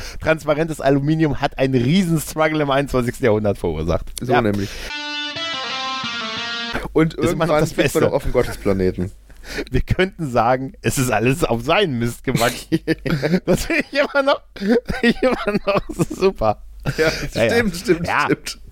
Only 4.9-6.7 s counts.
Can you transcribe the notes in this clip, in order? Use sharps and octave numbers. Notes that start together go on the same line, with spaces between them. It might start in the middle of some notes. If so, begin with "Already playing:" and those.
Already playing: D4
E4
C4
A#3
C4
A#3
A3
A#3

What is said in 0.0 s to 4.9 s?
transparentes Aluminium hat einen riesen Struggle im 21. Jahrhundert verursacht. So Ja. nämlich.